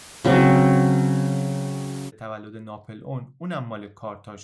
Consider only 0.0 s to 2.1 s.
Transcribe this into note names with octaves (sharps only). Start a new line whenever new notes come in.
C#3 F#3 C4 D6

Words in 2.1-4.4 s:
تولد ناپل اون اونم مال کارتاش